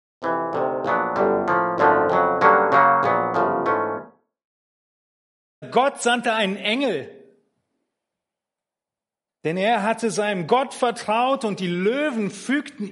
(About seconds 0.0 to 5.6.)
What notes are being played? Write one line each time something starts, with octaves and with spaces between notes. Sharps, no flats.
F2 C3 E3
D2 C3 D#3
A#1 A#2 F#3 B3 D4
G1 F#2 D3 G3
A2 F3 A#3 C#4
G#1 F#2 D3 F3 A3
F2 C#3 F#3
G2 D3 F#3 A#3 C#4
C#3 F#3 A#3 C#4
A#1 A#2 F#3 B3
G1 F#2 C#3 F3
G#2 E3 A3 C#4 F4